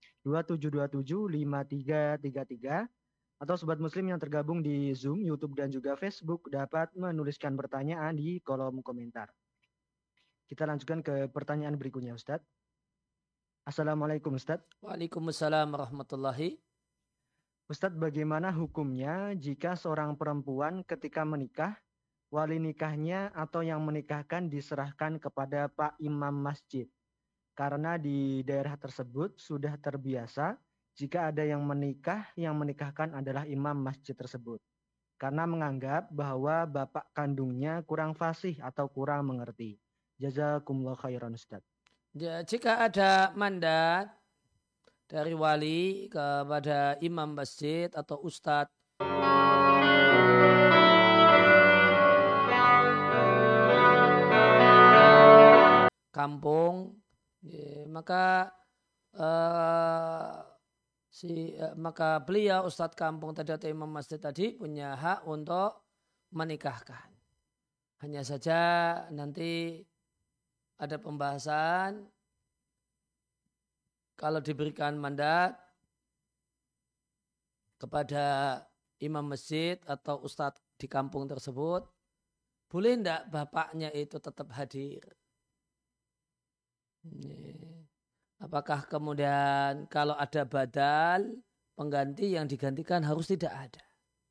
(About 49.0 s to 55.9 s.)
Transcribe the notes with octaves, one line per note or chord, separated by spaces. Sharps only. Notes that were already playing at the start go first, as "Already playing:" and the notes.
Already playing: F#2 C#3 G3
C#4
F#2 C#3 G3
D4
B2 F#3
D4
A2 F#3 E4
G2 F#3 D4
A2 E3 G3 C#4
G2 D3 G3 B3
B3
B2 G3 A3
G2 D3 F#3 B3
B3
B2 F#3 A3
B3
F#2 D3 G3 A3
A2 F#3 B3